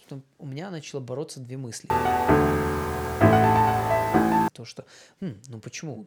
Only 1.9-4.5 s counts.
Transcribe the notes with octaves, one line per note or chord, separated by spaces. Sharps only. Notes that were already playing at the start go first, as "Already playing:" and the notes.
Already playing: E2 B2 A3 A5
F#5
E1 D2 D3 A3
A1 A2 A3 E5
F#5
A5
A5
F#5
E5
A1 A2 E3 F#5
A5